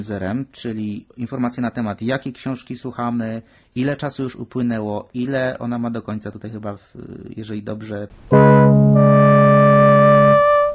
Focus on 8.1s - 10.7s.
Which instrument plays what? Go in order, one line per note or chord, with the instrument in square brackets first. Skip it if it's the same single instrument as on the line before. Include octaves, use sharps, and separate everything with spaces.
[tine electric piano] C#3 G#3 [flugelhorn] B4
[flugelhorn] D5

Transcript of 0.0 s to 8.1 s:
zerem, czyli informacje na temat, jakie książki słuchamy, ile czasu już upłynęło, ile ona ma do końca, tutaj chyba, jeżeli dobrze